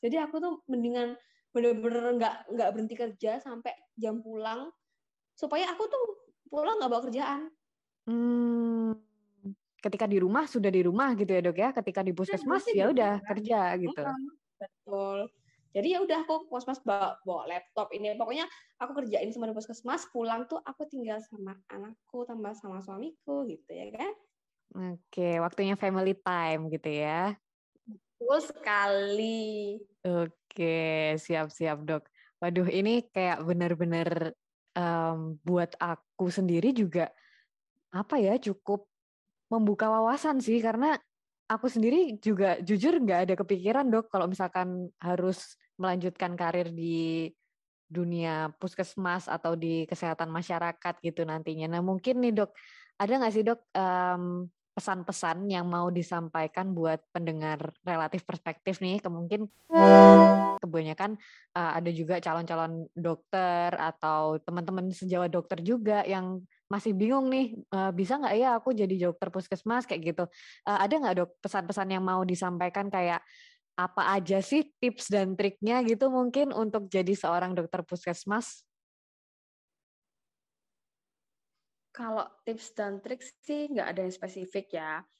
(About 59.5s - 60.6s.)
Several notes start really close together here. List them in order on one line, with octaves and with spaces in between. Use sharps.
E4 G3 B4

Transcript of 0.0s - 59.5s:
Jadi aku tuh mendingan bener-bener nggak nggak berhenti kerja sampai jam pulang supaya aku tuh pulang nggak bawa kerjaan. Hmm, ketika di rumah sudah di rumah gitu ya dok ya. Ketika di puskesmas ya udah kerja gitu. Betul. Jadi ya udah aku puskesmas bawa, bawa laptop ini pokoknya aku kerjain semua di puskesmas pulang tuh aku tinggal sama anakku tambah sama suamiku gitu ya kan. Oke, waktunya family time gitu ya. Betul sekali. Oke, siap-siap dok. Waduh, ini kayak benar-benar um, buat aku sendiri juga apa ya cukup membuka wawasan sih karena aku sendiri juga jujur nggak ada kepikiran dok kalau misalkan harus melanjutkan karir di dunia puskesmas atau di kesehatan masyarakat gitu nantinya. Nah mungkin nih dok, ada nggak sih dok um, pesan-pesan yang mau disampaikan buat pendengar relatif perspektif nih kemungkin